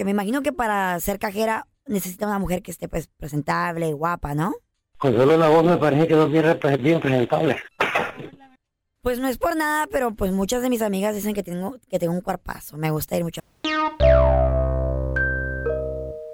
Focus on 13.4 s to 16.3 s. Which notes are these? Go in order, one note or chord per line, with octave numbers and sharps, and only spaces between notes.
D#4
C2 D5 E5
G6
A#4 D#5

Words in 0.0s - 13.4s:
Me imagino que para ser cajera necesita una mujer que esté pues presentable, guapa, ¿no? Con solo la voz me parece que no es bien, presentable. Pues no es por nada, pero pues muchas de mis amigas dicen que tengo que tengo un cuerpazo. Me gusta ir mucho